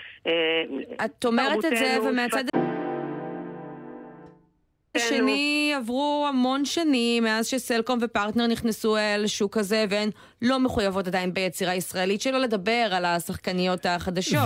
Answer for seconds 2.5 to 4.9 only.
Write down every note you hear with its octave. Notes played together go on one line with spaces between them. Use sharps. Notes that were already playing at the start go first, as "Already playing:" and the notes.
D3 F3 B3 D#4 E4 G4